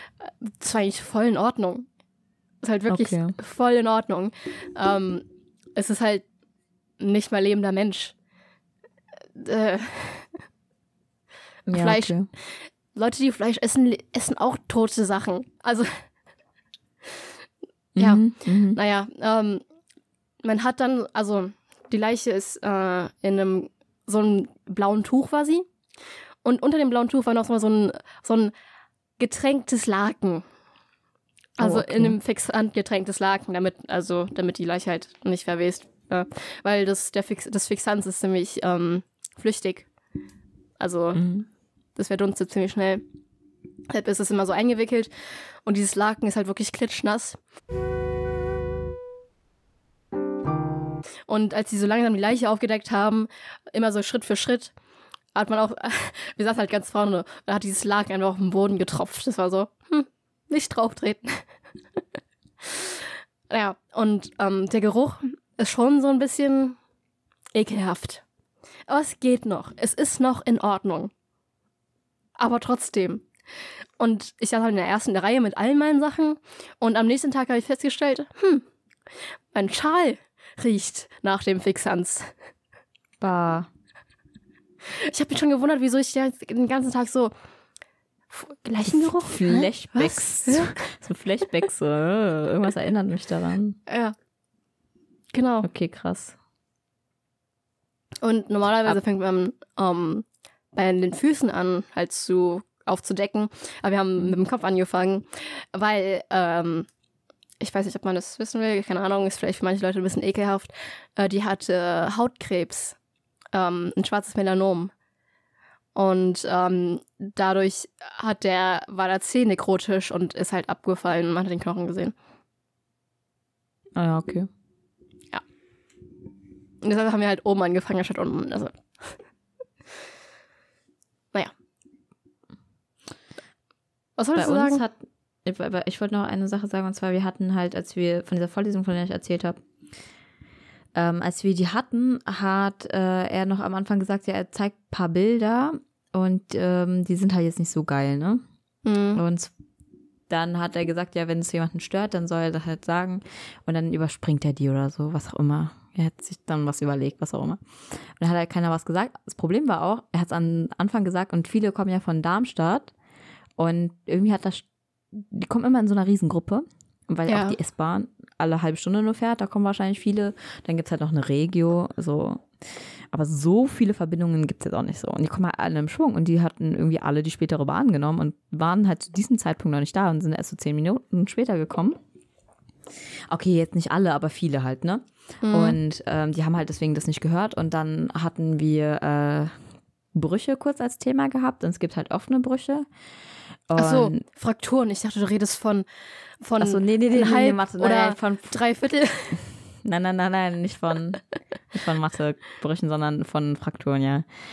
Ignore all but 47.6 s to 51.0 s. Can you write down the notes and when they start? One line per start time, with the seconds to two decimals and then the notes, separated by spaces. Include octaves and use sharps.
47.71 G#1 D#2 F#4 B4
50.12 G3 C4 D4
50.44 C#2 D#3 D6